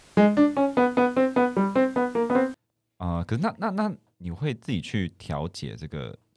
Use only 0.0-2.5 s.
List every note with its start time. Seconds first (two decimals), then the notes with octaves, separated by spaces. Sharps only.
0.17 G#3
0.37 D4
0.57 C#4
0.77 B3
0.97 B3
1.16 C4
1.36 B3
1.57 G3
1.75 C4
1.96 B3
2.15 A#3
2.30 B3
2.35 C4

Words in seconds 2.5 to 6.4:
啊、呃，可是那那那。你会自己去调节这个？